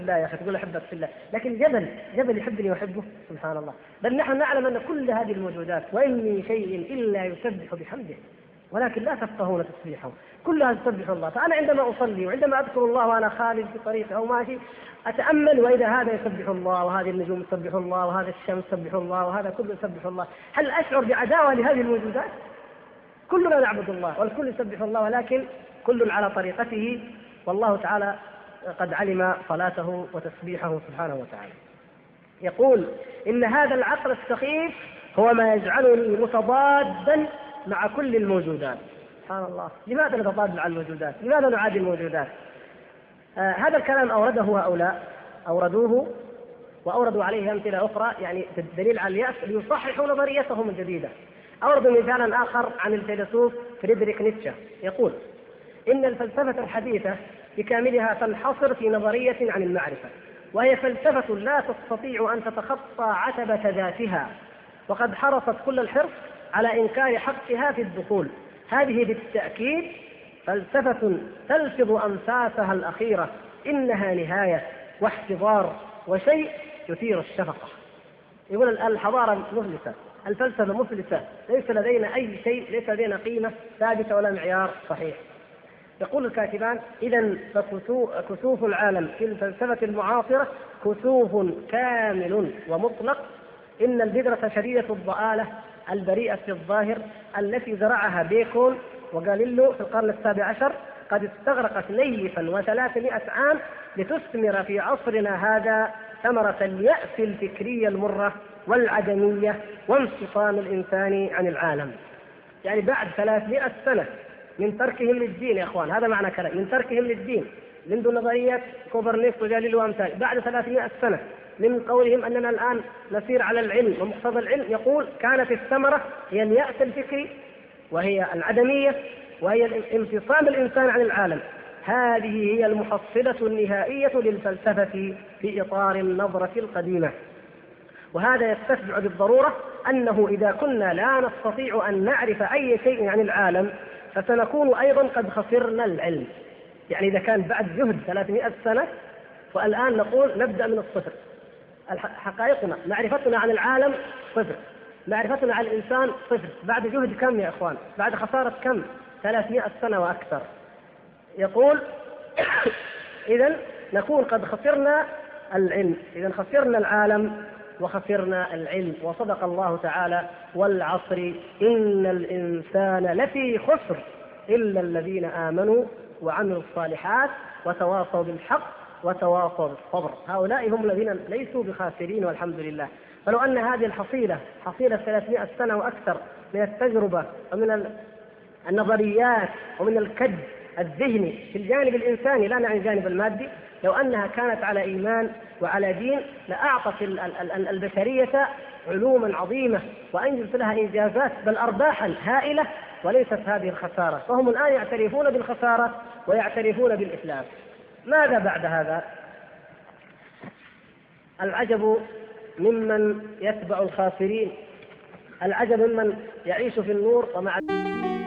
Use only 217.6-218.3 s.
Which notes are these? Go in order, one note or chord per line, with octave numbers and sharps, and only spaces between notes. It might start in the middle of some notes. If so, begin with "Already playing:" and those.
Already playing: D#4
F#3 G4
G4
A#3
F#4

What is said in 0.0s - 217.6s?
الله يا أخي تقول أحبك في الله. لكن جبل جبل يحبني وأحبه؟ سبحان الله. بل نحن نعلم أن كل هذه الموجودات وإن من شيء إلا يسبح بحمده ولكن لا تفقهون تسبيحه. كلها تسبح الله. فأنا عندما أصلي وعندما أذكر الله وأنا خالد في طريقي أو ماشي أتأمل وإذا هذا يسبح الله وهذه النجوم تسبح الله وهذا الشمس تسبح الله وهذا كله يسبح الله. هل أشعر بعداوة لهذه الموجودات؟ كلنا نعبد الله والكل يسبح الله ولكن كل على طريقته والله تعالى قد علم صلاته وتسبيحه سبحانه وتعالى. يقول إن هذا العقل السخيف هو ما يجعلني متضادا مع كل الموجودات. سبحان الله. لماذا نتضاد مع الموجودات؟ لماذا نعادي الموجودات؟ آه هذا الكلام أورده هؤلاء أوردوه وأوردوا عليه أمثلة أخرى يعني دليل على اليأس ليصححوا نظريتهم الجديدة. أوردوا مثالا آخر عن الفيلسوف فريدريك نيتشه. يقول إن الفلسفة الحديثة بكاملها تنحصر في نظرية عن المعرفة وهي فلسفة لا تستطيع أن تتخطى عتبة ذاتها وقد حرصت كل الحرص على إنكار حقها في الدخول. هذه بالتأكيد فلسفة تلفظ أنفاسها الأخيرة إنها نهاية واحتضار وشيء يثير الشفقة. يقول الحضارة مفلسة الفلسفة مفلسة ليس لدينا أي شيء ليس لدينا قيمة ثابتة ولا معيار صحيح. يقول الكاتبان إذا فكسوف العالم في الفلسفة المعاصرة كسوف كامل ومطلق. إن البذرة شديدة الضآلة البريئة في الظاهر التي زرعها بيكون وغاليلو في القرن السابع عشر قد استغرقت نيفا وثلاثمائة عام لتثمر في عصرنا هذا ثمرة اليأس الفكرية المرة والعدمية وانفصام الإنسان عن العالم. يعني بعد ثلاثمائة سنة من تركهم للدين يا إخوان هذا معنى كلام. من تركهم للدين منذ نظريه كوبرنيكس وجاليليو وأمثال. بعد 300 سنة من قولهم أننا الآن نسير على العلم ومقتضى العلم يقول كانت الثمرة هي اليأس الفكري وهي العدمية وهي انفصام الإنسان عن العالم. هذه هي المحصلة النهائية للفلسفة في إطار النظرة القديمة. وهذا يستتبع بالضرورة أنه إذا كنا لا نستطيع أن نعرف أي شيء عن العالم فسنكون أيضا قد خسرنا العلم. يعني إذا كان بعد جهد 300 سنة والآن نقول نبدأ من الصفر. حقائقنا معرفتنا عن العالم صفر. معرفتنا عن الإنسان صفر. بعد جهد كم يا إخوان؟ بعد خسارة كم؟ 300 سنة وأكثر. يقول إذا نكون قد خسرنا العلم. إذا خسرنا العالم. وخسرنا العلم. وصدق الله تعالى والعصر إن الإنسان لفي خسر إلا الذين آمنوا وعملوا الصالحات وتواصوا بالحق وتواصوا بالصبر. هؤلاء هم الذين ليسوا بخاسرين والحمد لله. فلو أن هذه الحصيلة حصيلة 300 سنة وأكثر من التجربة ومن النظريات ومن الكد الذهني في الجانب الإنساني لا نعني الجانب المادي. لو أنها كانت على إيمان وعلى دين لأعطت البشرية علوما عظيمة وأنجزت لها إنجازات بل أرباحا هائلة وليست هذه الخسارة. فهم الآن يعترفون بالخسارة ويعترفون بالإسلام. ماذا بعد هذا؟ العجب ممن يتبع الخاسرين. العجب ممن يعيش في النور ومع